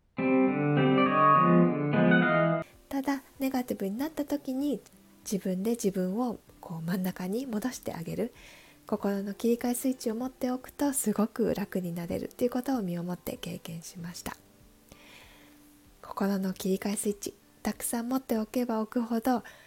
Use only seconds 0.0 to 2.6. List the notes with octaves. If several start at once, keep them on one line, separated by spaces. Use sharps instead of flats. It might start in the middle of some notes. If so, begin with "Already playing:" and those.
G3 C4
D3
G3 C4
D5
D3 C#5 D#5
F3 G#3 B3
D3
F3 G#3 B3
F#5
E3 D#5 F5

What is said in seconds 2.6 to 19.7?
ただネガティブになった時に自分で自分をこう真ん中に戻してあげる心の切り替えスイッチを持っておくとすごく楽になれるっていうことを身をもって経験しました心の切り替えスイッチたくさん持っておけば置くほど